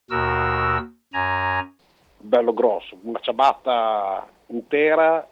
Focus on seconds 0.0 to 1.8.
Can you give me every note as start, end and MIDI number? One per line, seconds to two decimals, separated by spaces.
0.10 0.78 39
0.10 0.78 47
0.10 0.78 66
0.10 0.78 70
0.10 0.78 88
1.13 1.59 42
1.13 1.59 80
1.13 1.59 82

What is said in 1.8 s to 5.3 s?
bello grosso, una ciabatta intera,